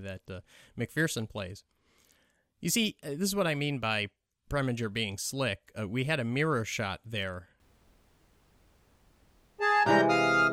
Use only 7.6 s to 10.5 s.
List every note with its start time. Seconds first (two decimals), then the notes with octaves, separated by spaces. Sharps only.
9.61 G#4 A5
9.86 C3 E3 G3 G#3 A#5 G6
10.09 F5 D#6 F6